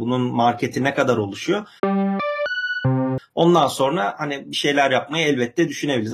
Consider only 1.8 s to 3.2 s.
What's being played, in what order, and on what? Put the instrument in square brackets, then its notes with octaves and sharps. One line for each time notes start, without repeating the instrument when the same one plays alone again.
[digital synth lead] G3
D5
F#6
C3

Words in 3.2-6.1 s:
Ondan sonra hani bir şeyler yapmayı elbette düşünebiliriz.